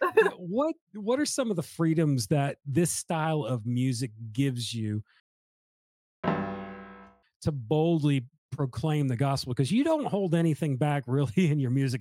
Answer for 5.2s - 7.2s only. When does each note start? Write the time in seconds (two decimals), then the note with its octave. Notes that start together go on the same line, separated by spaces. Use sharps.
6.24 B1 G2